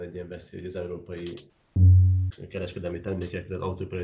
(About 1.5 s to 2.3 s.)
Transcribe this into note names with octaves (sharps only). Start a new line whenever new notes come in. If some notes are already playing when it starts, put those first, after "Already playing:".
F#2